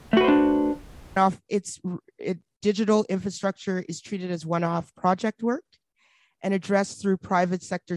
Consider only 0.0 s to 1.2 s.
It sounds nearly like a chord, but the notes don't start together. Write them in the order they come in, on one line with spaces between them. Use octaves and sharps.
A3 F#4 B4 C5 D4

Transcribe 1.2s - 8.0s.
off, it's it, digital infrastructure is treated as one off project work and addressed through private sector